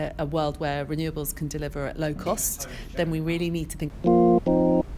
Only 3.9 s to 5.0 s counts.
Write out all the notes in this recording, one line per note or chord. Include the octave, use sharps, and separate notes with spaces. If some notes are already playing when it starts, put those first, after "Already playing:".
F3 A#3 F4
F3 C4 D#4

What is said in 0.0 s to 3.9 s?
a, world where renewables can deliver at low cost, then we really need to think